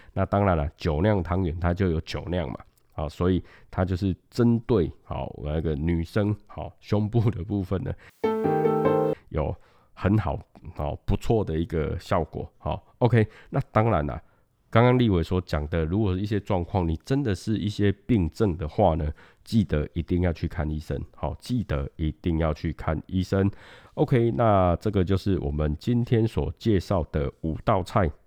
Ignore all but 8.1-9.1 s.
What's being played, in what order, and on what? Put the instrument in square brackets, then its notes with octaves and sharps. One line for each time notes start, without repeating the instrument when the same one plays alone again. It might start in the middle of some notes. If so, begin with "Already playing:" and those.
[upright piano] A3 A4
D#3 G4
A3 A4
D#3 A4 C5